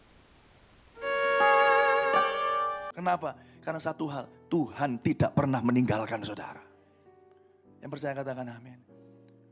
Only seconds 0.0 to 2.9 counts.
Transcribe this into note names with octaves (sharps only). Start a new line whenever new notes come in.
A#4 C#5
G#4
D5 G5